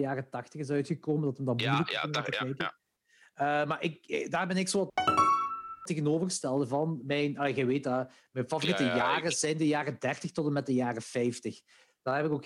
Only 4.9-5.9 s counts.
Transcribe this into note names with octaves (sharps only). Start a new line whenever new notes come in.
F#5
E6
C#6